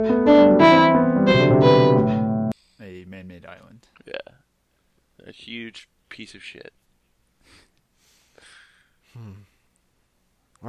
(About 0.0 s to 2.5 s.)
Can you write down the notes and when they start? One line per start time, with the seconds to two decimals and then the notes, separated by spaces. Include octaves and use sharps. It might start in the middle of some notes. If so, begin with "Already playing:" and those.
Already playing: A3
0.09 B3
0.26 A3 D4
0.37 G3
0.49 F#3
0.60 E3 E4
0.72 C4
0.94 B3
1.16 G3
1.27 F#3 C5
1.34 C3
1.39 D3
1.51 C3
1.62 B2 B4
1.96 A2